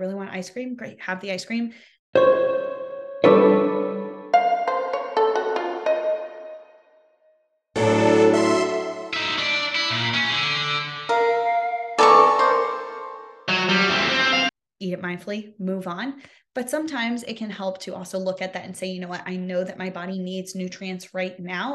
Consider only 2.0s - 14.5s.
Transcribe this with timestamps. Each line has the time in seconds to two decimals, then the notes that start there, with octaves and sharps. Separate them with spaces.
2.15 C5 C#5
3.24 G3 D4 A4 B4 C#5
4.34 F5
4.68 C5
4.93 C#5
5.17 A4
5.35 F#4
5.56 F4
5.86 D#5
7.76 A2 F#3 D4 A4
8.33 E5 C6
9.13 D#4 E5
9.38 D4 D5
9.75 E4
9.91 A#2
10.14 C#4
10.29 D3
11.09 A#4 F5
11.98 E3 B3 A4 D5 A#5 C#6 D6
12.39 A#4 C5
13.49 F#3
13.69 G3
13.89 D2 C4
14.09 C4
14.33 F5